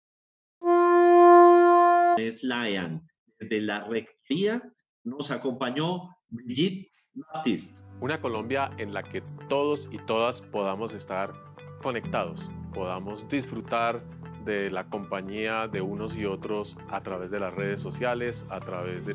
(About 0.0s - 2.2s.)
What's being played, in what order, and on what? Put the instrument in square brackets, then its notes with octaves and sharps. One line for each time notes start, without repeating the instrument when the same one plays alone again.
[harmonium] F4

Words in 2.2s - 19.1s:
es la EAN. Desde la rectoría nos acompañó Brigitte Baptiste. Una Colombia en la que todos y todas podamos estar conectados, podamos disfrutar de la compañía de unos y otros a través de las redes sociales, a través de